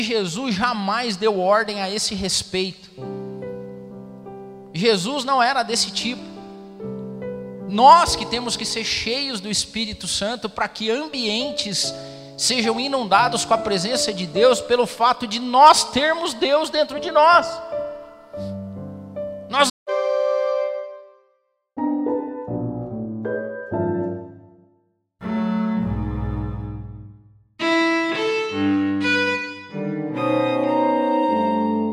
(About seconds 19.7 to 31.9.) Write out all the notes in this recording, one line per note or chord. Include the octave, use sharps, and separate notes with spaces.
G4 C5 D5
B3 C4 D4 D#5 A#5
B4 A5
A#1 B2
A2
G#4 B4 C#5 D#5 G6
G#1 F#2 F3 F4 E5 A5
F#3 A3
B1 G#2
E4
A4
G2
B4
D3 D#3 G3
B2 B3 C#4 D#4 C5 D#6
C5 A#5
G2 A3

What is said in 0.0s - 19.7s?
Jesus jamais deu ordem a esse respeito. Jesus não era desse tipo. Nós que temos que ser cheios do Espírito Santo para que ambientes sejam inundados com a presença de Deus pelo fato de nós termos Deus dentro de nós. Nós